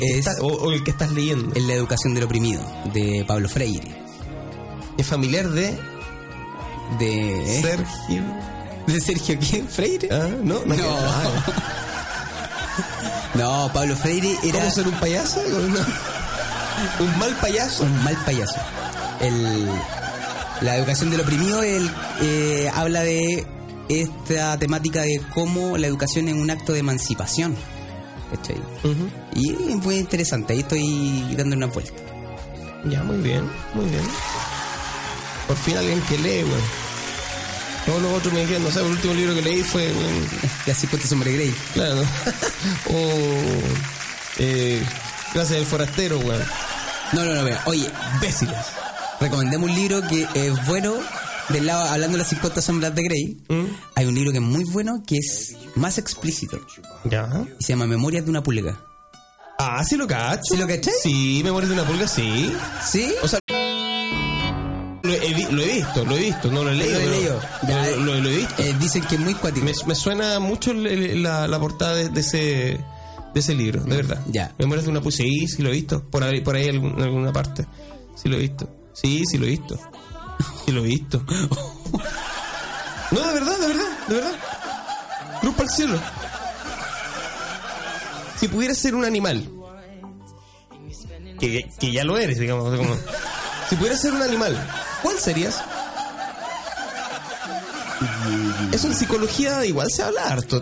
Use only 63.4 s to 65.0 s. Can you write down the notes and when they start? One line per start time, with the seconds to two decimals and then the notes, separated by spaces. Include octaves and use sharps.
63.50 A3 E4 B4 F#5
64.12 F#1 B1 D3
64.40 F#2 F#3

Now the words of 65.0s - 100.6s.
lo he, lo he visto, lo he visto, no lo he leído. Lo he leído. pero Ya, lo, lo- lo he visto. Eh, dicen que es muy cuático. Me, me suena mucho la, la portada de, de ese de ese libro, de verdad. Ya. Memorias de una pulga, sí, sí lo he visto. Por ahí, por ahí en alguna parte. Sí lo he visto. Sí, sí lo he visto. Sí lo he visto. No, de verdad, de verdad, de verdad. Cruz para el cielo. Si pudieras ser un animal, que, que ya lo eres, digamos. como- si pudieras ser un animal, ¿cuál serías? Eso en psicología igual se habla harto,